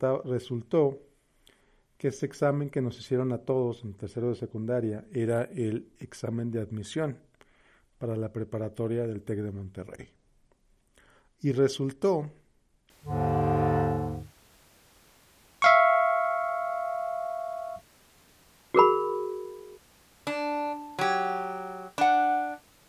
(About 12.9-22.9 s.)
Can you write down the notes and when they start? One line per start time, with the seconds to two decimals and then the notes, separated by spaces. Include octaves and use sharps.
13.05 D#2 G#2 D3
15.62 E5 F5 C#6
18.74 F#4 G#4 A#4 B5
20.27 D4
20.99 F#3 G4
21.98 D4 F#5